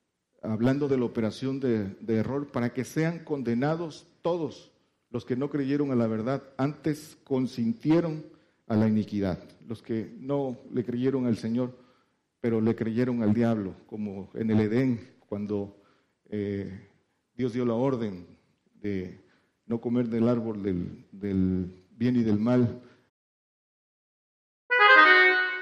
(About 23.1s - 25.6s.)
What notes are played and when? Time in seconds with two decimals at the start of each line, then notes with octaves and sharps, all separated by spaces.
24.71 B4
24.79 G#4
24.88 C5
24.96 D#4
25.05 F#4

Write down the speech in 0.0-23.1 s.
hablando de la operación de, error, para que sean condenados todos los que no creyeron a la verdad, antes consintieron a la iniquidad, los que no le creyeron al Señor, pero le creyeron al diablo, como en el Edén, cuando eh, Dios dio la orden de no comer del árbol del, bien y del mal.